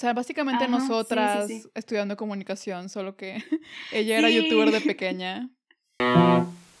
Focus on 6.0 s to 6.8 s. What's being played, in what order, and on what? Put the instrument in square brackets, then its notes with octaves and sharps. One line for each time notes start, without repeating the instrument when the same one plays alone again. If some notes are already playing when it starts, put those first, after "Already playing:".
Already playing: [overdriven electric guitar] B2
[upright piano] F3